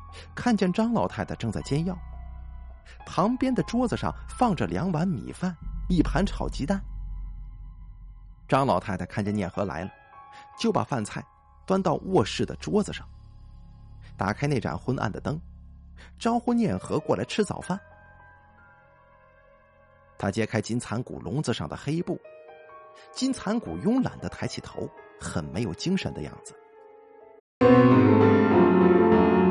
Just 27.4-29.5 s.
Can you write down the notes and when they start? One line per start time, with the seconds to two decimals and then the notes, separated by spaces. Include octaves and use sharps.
27.61 B2 B3 C4
27.91 G#2 G#3
28.06 A3
28.21 G2 G3
28.51 F#2 F3 F#3
28.81 G2 G3
28.96 A3
29.12 F#2 F#3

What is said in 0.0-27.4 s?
看见张老太太正在煎药，旁边的桌子上放着两碗米饭，一盘炒鸡蛋。张老太太看见念和来了。就把饭菜端到卧室的桌子上，打开那盏昏暗的灯，招呼念和过来吃早饭。他揭开金蚕骨笼子上的黑布，金蚕骨慵懒的抬起头，很没有精神的样子。